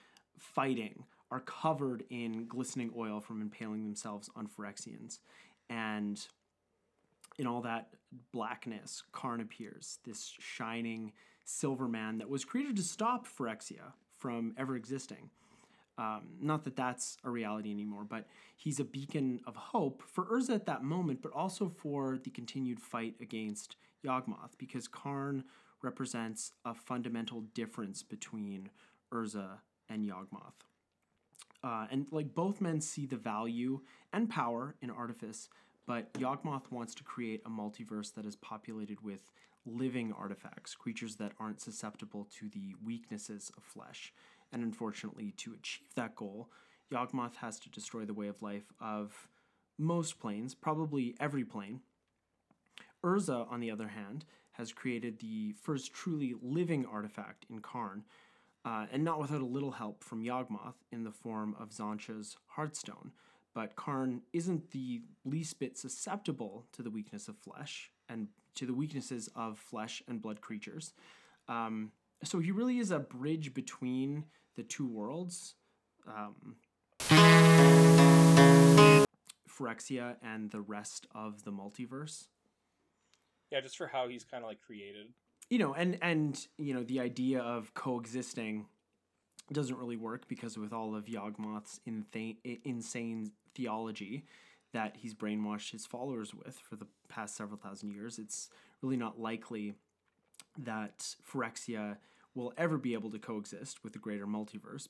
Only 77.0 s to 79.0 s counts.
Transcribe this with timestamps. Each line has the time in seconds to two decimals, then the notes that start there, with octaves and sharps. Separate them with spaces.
77.11 D#3
77.17 E3 G#3
77.58 C#3
77.98 C#3
78.37 C#3
78.77 D#3 G#3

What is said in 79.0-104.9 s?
Phyrexia and the rest of the multiverse. Yeah, just for how he's kind of like created. you know and and you know the idea of coexisting doesn't really work because with all of Yawgmoth's intha- insane theology that he's brainwashed his followers with for the past several thousand years, it's really not likely that Phyrexia will ever be able to coexist with the greater multiverse.